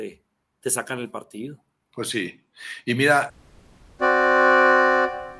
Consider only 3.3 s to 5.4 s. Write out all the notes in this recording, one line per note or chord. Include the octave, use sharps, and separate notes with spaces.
C4 F#4 D5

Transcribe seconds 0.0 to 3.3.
te, te sacan el partido. Pues sí. Y mira,